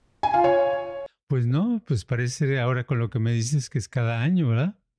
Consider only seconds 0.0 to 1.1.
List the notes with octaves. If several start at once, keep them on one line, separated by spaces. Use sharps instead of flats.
G#5
F4
C#5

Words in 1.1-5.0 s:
Pues no, pues parece ahora con lo que me dices que es cada año, ¿verdad?